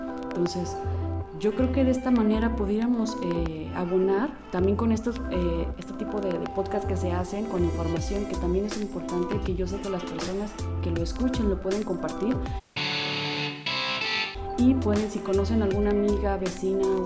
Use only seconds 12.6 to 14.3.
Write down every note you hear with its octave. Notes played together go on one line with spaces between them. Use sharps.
D3 F#3
C3 E4
G4 A4